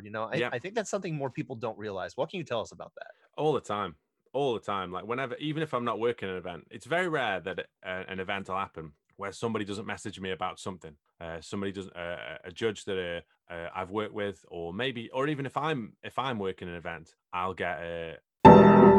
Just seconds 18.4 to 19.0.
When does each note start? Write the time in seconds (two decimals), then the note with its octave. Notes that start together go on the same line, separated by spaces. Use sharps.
18.45 E1 E2 B2 G3 A5
18.82 G3